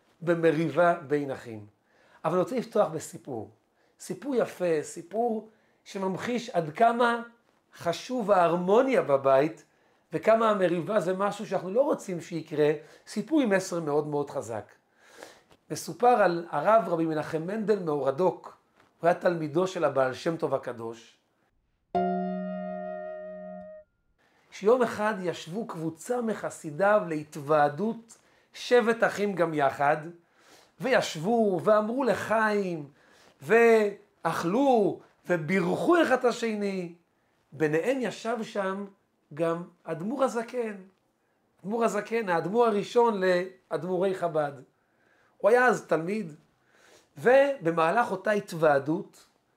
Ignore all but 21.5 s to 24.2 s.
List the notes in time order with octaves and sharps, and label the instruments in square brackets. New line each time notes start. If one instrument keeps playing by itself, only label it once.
[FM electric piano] F#3 [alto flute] D#5 [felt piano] F5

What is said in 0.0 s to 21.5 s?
במריבה בין אחים. אבל אני רוצה לפתוח בסיפור. סיפור יפה, סיפור שממחיש עד כמה חשוב ההרמוניה בבית וכמה המריבה זה משהו שאנחנו לא רוצים שיקרה, סיפור עם מסר מאוד מאוד חזק. מסופר על הרב רבי מנחם מנדל מאורדוק, הוא היה תלמידו של הבעל שם טוב הקדוש,